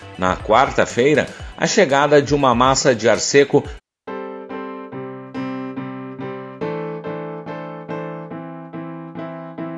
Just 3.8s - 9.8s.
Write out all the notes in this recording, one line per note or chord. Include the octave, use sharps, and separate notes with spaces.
G3 C4 A4 C5
G3 C4 A4 C5
C3 G3 C4
C3 G3 C4
C3 G3 C4
C3 G3 C4
E3 A3 D4 A4 C5
E3 A3 D4 A4 C5
E3 A3 D4 A4 C5
E3 A3 D4 A4 C5
E3 C4 E4
E3 C4 E4
E3 C4 E4
E3 C4 E4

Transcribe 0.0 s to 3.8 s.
Na quarta-feira, a chegada de uma massa de ar seco